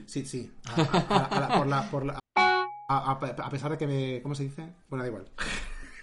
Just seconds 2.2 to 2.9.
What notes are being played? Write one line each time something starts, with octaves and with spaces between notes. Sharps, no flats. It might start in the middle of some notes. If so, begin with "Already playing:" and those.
F#4 G#5